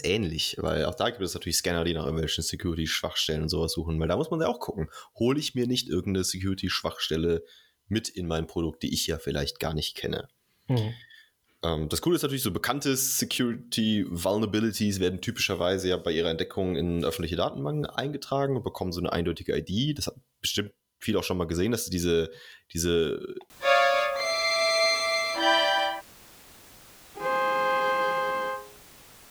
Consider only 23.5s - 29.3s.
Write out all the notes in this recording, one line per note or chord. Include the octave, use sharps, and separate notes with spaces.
C#5 D5 F5 D#6
E5 D6 C7
E4 D5 G5 B5 G6
G#4 C5